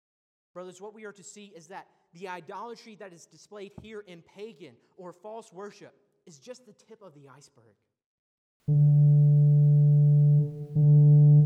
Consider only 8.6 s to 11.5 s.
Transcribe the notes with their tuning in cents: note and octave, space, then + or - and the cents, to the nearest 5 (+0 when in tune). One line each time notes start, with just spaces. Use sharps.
D3 -5
D3 +5